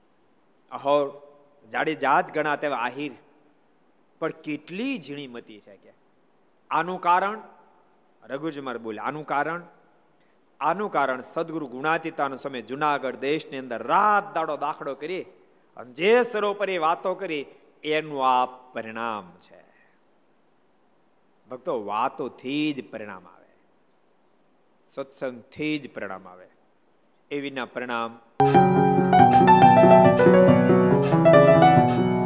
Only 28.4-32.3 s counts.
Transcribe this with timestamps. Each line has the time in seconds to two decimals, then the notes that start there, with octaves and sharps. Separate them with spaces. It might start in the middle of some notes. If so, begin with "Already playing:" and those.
Already playing: C#3 G5
28.54 F#3 G5
28.76 C#3
28.98 F#3
29.13 F#5
29.19 B2 G5
29.33 G5
29.40 F#3
29.47 A5
29.62 B2 G5
29.77 E5
29.83 F#3
29.91 E5
30.05 B2 D5
30.19 B4
30.26 F#3
30.34 C#5
30.48 B2 D5
30.69 F#3
30.91 C#3
31.12 E3
31.25 E5
31.33 C#3 D5
31.47 E5
31.55 E3
31.62 F#5
31.76 B2
31.98 F#3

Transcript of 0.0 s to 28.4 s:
અહો, જાડી જાત ગણા તેવા આહિર, પણ કેટલી ઝીણી મતી છે કે. આનું કારણ? રઘુજી બોલ્યા, આનું કારણ? આનું કારણ સદગુરુ ગુણાતીતાનો સમય જુનાગઢ દેશની અંદર રાત દાડો દાખલો કરી અને જે સરોપરી વાતો કરી, એનું આ પરિણામ છે. ભક્તો, વાતોથી જ પરિણામ આવે. સત્સંગથી જ પરિણામ આવે. એ વિના પરિણામ